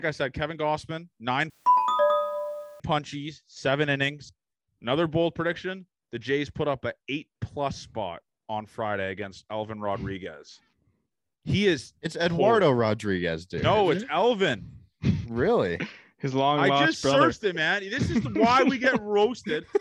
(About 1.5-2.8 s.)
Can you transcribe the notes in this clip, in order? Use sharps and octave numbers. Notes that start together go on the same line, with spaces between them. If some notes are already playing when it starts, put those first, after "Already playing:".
B5
A5
D#6
D5
D#6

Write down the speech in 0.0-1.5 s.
I said, Kevin Gausman, nine